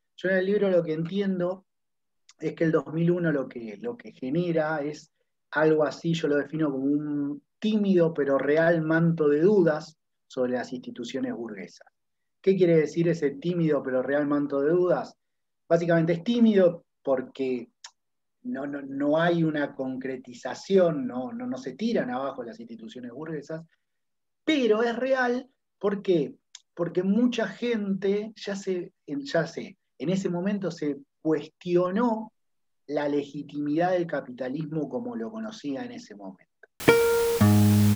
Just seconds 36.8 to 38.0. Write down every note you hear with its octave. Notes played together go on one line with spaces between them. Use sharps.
A#4
G#2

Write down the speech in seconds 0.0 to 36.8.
Yo en el libro lo que entiendo es que el 2001 lo que, lo que genera es algo así, yo lo defino como un tímido pero real manto de dudas sobre las instituciones burguesas. ¿Qué quiere decir ese tímido pero real manto de dudas? Básicamente es tímido porque no, no, hay una concretización, no, no, no se tiran abajo las instituciones burguesas, pero es real porque mucha gente ya se, ya se, en ese momento se cuestionó la legitimidad del capitalismo como lo conocía en ese momento.